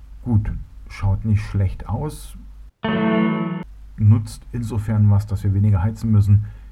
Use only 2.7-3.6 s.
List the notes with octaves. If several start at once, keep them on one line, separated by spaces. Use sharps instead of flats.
E3 F#3 A3